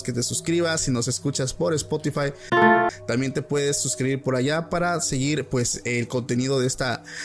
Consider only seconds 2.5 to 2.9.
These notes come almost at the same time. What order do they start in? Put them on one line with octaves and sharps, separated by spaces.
F4 A4 A3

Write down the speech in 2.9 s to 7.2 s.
también te puedes suscribir por allá para seguir pues el contenido de esta